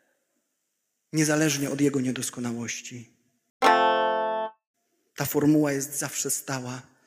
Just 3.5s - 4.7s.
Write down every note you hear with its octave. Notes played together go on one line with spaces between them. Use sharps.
F3 A3 C4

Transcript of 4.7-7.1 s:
Ta formuła jest zawsze stała.